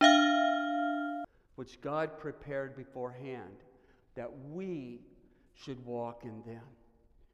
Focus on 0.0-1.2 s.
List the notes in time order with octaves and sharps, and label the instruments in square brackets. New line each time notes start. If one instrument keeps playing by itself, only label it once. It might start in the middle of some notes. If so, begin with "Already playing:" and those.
[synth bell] D4 E5 F5 F6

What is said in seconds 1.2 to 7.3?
which God prepared beforehand, that we should walk in them.